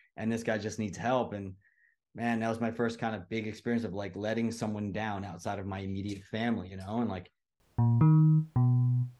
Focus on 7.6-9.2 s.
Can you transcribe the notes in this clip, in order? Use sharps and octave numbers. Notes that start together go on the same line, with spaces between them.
A#2
D#3
B2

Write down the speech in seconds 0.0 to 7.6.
and this guy just needs help. And man, that was my first kind of big experience of like letting someone down outside of my immediate family, you know, and like,